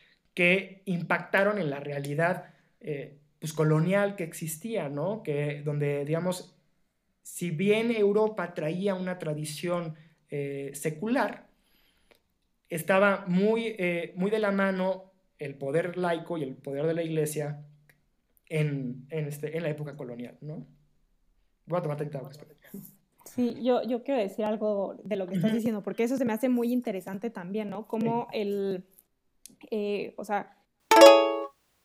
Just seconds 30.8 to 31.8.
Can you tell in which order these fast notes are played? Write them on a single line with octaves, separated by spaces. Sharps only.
A4 E4 C#5 G#4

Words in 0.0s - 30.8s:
que impactaron en la realidad pues, colonial que existía, ¿no? Que donde, digamos, si bien Europa traía una tradición eh, secular, estaba muy, eh, muy de la mano el poder laico y el poder de la iglesia en, este, en la época colonial, ¿no? Voy a tomar agua, Sí, yo, yo quiero decir algo de lo que estás diciendo, porque eso se me hace muy interesante también, ¿no? Como el, eh, o sea,